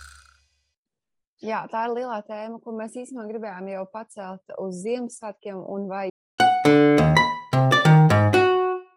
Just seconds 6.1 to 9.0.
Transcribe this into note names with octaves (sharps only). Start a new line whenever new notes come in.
F#5
D3
D#2
B5
C3
D5
D#3
G#2
F#4